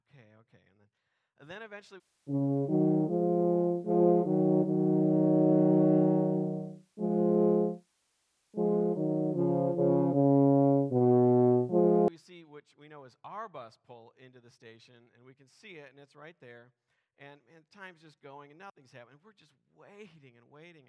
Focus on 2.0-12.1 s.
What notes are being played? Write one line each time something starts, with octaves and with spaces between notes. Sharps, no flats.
C#3
D#3 F#3
F3 G#3
F3 G#3
D#3 F#3
D#3 F#3
F3 G#3
F3 G#3
D#3 F#3
C#3 F3
C#3 F3
C#3
B2
F3 G#3